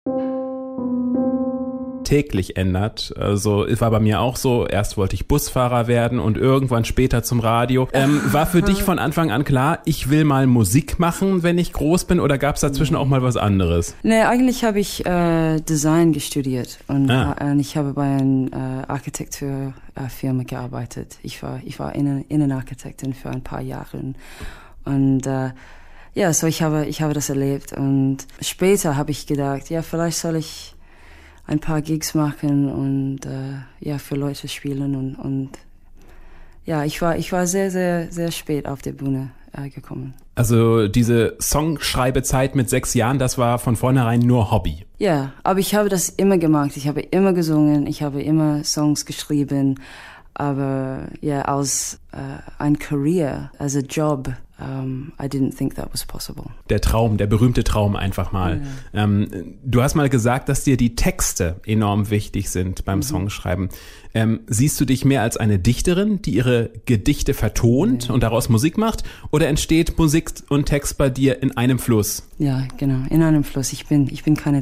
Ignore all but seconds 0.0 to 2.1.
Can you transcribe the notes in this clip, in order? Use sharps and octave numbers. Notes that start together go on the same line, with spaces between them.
C4
B3
C4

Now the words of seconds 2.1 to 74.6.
täglich ändert. Also es war bei mir auch so. Erst wollte ich Busfahrer werden und irgendwann später zum Radio. Ähm, war für dich von Anfang an klar, ich will mal Musik machen, wenn ich groß bin, oder gab es dazwischen auch mal was anderes? Nee, eigentlich habe ich äh, Design gestudiert und, ah. äh, ich habe bei einer äh, Architekturfirma gearbeitet. Ich war, ich war Innen Innenarchitektin für ein paar Jahre. Und äh, ja, so ich habe, ich habe das erlebt. Und später habe ich gedacht, ja, vielleicht soll ich ein paar Gigs machen und äh, ja, für Leute spielen. Und, und ja, ich war, ich war sehr, sehr, sehr spät auf der Bühne äh, gekommen. Also diese Songschreibezeit mit sechs Jahren, das war von vornherein nur Hobby. Ja, aber ich habe das immer gemacht. Ich habe immer gesungen, ich habe immer Songs geschrieben, aber ja, als äh, ein Career, als ein Job, um, I didn't think that was possible. Der Traum, der berühmte Traum einfach mal. Ja. Ähm, du hast mal gesagt, dass dir die Texte enorm wichtig sind beim mhm. Songschreiben. Ähm, siehst du dich mehr als eine Dichterin, die ihre Gedichte vertont ja. und daraus Musik macht? Oder entsteht Musik und Text bei dir in einem Fluss? Ja, genau, in einem Fluss. Ich bin, ich bin keine